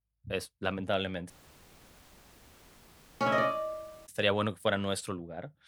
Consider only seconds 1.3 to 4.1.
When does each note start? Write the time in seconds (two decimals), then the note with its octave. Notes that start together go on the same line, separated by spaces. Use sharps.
3.21 C#4
3.26 E4
3.32 D#5
3.38 D5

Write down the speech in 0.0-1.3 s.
Es, lamentablemente.